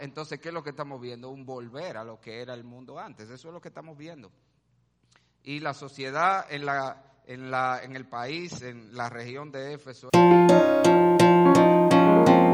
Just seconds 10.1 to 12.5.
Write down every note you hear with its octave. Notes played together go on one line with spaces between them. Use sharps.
F3 F4
F4
C#4 D#4
F3
F3
C#4
F3 D#4
F3 C#4
G#3
A#3
F3 C4